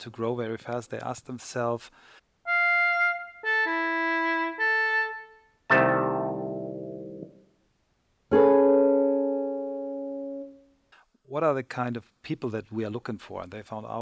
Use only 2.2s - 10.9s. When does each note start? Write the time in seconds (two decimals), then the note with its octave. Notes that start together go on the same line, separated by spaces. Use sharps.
2.47 F5
3.44 A4
3.66 E4
4.59 A4
5.70 C2 C3 D#3 A3 A5
8.31 C#4 G#4 A4 B4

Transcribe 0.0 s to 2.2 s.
to grow very fast. They asked themselves,